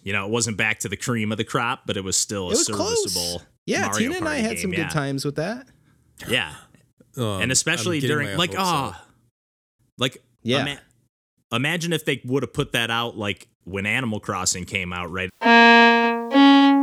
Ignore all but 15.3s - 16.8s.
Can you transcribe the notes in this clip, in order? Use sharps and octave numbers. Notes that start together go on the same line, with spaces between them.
A#3
C#4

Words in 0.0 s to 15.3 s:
You know, it wasn't back to the cream of the crop, but it was still a It was close. serviceable. Yeah, Mario Tina and I had game, some yeah. good times with that. Yeah. Um, and especially during like hopes oh like Yeah. ima- imagine if they would have put that out like when Animal Crossing came out right